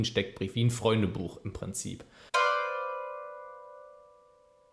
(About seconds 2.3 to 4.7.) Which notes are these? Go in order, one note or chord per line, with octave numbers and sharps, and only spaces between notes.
B4 C5 D5 F5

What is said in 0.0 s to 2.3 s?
ein Steckbrief, wie ein Freundebuch im Prinzip.